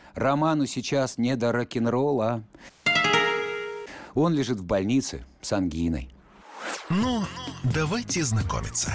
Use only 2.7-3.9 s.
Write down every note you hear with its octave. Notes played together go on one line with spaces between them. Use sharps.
F5
E5
G#4
A#4